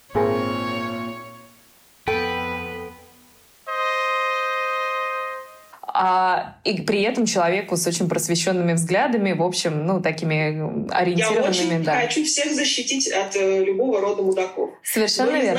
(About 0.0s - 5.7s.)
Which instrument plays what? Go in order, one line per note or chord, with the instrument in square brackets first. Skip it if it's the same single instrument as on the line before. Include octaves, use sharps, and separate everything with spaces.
[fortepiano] G#1 C4 [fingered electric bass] A#2 [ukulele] G#4 A#4 [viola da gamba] C#5
[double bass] F2 B3 [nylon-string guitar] A4 [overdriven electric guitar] B4 [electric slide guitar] G5
[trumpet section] C5 D#5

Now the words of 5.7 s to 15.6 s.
а, и при этом человеку с очень просвещенными взглядами, в общем, ну, такими ориентированными. Я очень да. хочу всех защитить от э, любого рода мудаков. Совершенно Но не верно.